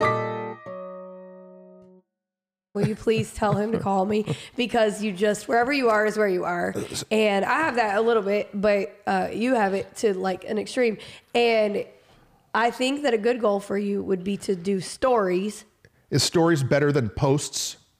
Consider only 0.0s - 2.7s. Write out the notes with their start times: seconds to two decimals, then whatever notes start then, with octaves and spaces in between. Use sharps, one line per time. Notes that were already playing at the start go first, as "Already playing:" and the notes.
0.01 A#2 G3 A4 D#5 D6 B6
0.66 F#3